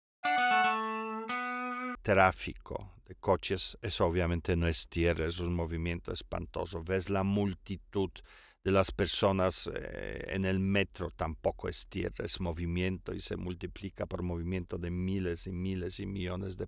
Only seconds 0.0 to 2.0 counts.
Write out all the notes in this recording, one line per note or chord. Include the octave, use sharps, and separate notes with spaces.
D4 F#5
B3
A3
A3
B3